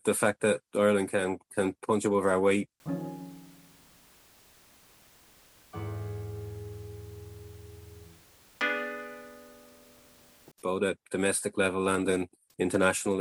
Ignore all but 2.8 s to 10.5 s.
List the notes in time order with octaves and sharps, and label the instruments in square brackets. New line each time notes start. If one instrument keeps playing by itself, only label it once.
[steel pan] D#3 F3 C#4
[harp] E2 G#2 F#5 D6
[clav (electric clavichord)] B3 D4 G#4